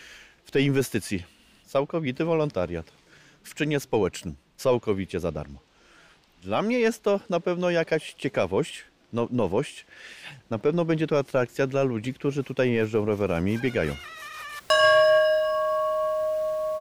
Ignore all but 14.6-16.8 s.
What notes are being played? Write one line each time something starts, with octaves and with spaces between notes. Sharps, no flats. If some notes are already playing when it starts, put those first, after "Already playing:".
D#5 C#6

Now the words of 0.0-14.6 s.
w tej inwestycji. Całkowity wolontariat w czynie społecznym, całkowicie za darmo. Dla mnie jest to na pewno jakaś ciekawość, no, nowość. Na pewno będzie to atrakcja dla ludzi, którzy tutaj jeżdżą rowerami i biegają.